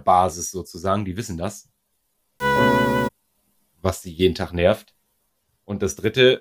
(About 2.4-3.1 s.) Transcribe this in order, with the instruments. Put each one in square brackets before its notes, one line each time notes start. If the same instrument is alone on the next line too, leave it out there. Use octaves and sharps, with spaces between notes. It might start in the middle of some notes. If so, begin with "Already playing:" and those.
Already playing: [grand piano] C#2 [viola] B4
[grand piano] B2 A3 C#4